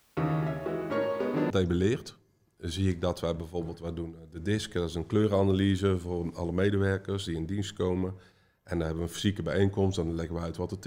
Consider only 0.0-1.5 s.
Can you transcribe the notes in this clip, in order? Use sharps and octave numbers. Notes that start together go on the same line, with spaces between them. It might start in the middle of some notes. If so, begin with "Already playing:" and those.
D#2 C#3 E3
C#4 E5
E3 G#3 F#4
A2 C#4 A#4 C#5 C#6
G#3 B3
D3 D#3 F3 F#3 B3 D4